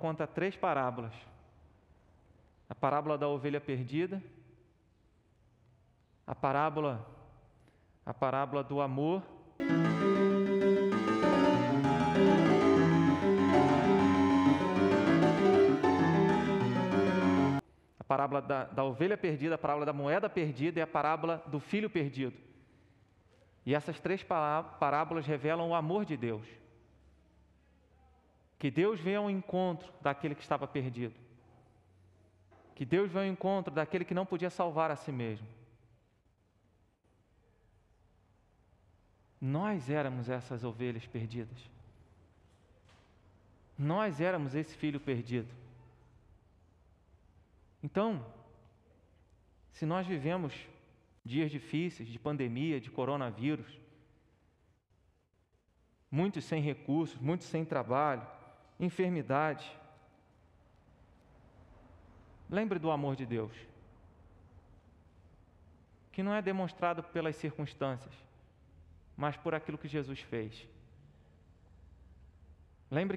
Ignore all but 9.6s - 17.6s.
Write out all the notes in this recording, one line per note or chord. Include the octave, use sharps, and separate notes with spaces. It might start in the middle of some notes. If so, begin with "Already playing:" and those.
Already playing: C#4 E4
E3
A2
G3
G3
G3
G3
G3
G3
A2
A2
F#3 D4
C#4
F#3
D4
B2
C#3
E2
E2
G3 C#4
D4
E3
C#4 E4
A2 D4 F#4 G4
F#2 E4 G4
E3
F#2
D3
G3
F#2
E4
C#3 D4 F#4
E2
G3
F#2
F#2
F#2
D3
F#3
G2
A2 D4
E3 C#4 E4
A2 D4 F#4
G3 G4
F#4
G2 E4 G4
D3
F#2 F#4 A4
E3
G3
E2
G3
B2
F#3
G2
F#3
F#2
C#3